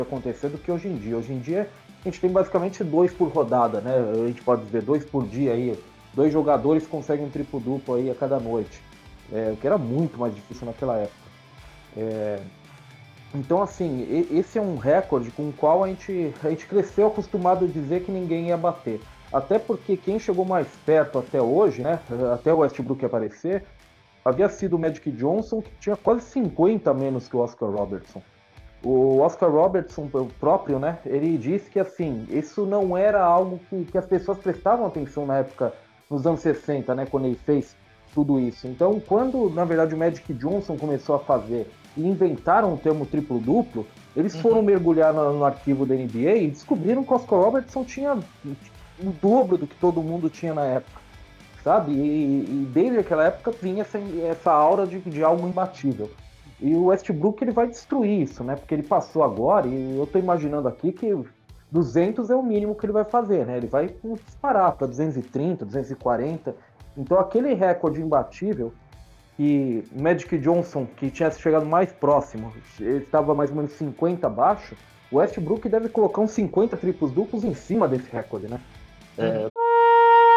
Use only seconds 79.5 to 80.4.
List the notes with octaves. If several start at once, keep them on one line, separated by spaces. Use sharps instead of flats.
A#4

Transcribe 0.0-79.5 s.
acontecer do que hoje em dia. Hoje em dia a gente tem basicamente dois por rodada, né? A gente pode dizer dois por dia aí. Dois jogadores conseguem um triplo-duplo aí a cada noite. É, o que era muito mais difícil naquela época. É, então, assim, esse é um recorde com o qual a gente, a gente cresceu acostumado a dizer que ninguém ia bater. Até porque quem chegou mais perto até hoje, né, até o Westbrook aparecer, havia sido o Magic Johnson, que tinha quase 50 menos que o Oscar Robertson. O Oscar Robertson próprio, né, ele disse que assim, isso não era algo que, que as pessoas prestavam atenção na época, nos anos 60, né, quando ele fez tudo isso. Então, quando na verdade o Magic Johnson começou a fazer e inventaram o termo triplo-duplo, eles uhum. foram mergulhar no, no, arquivo da NBA e descobriram que o Oscar Robertson tinha o dobro do que todo mundo tinha na época, sabe? E, e desde aquela época vinha essa, essa aura de, de algo imbatível. E o Westbrook ele vai destruir isso, né? Porque ele passou agora e eu tô imaginando aqui que 200 é o mínimo que ele vai fazer, né? Ele vai disparar para 230, 240. Então aquele recorde imbatível que Magic Johnson, que tinha chegado mais próximo, ele estava mais ou menos 50 abaixo, o Westbrook deve colocar uns 50 triplos duplos em cima desse recorde, né? É, uhum.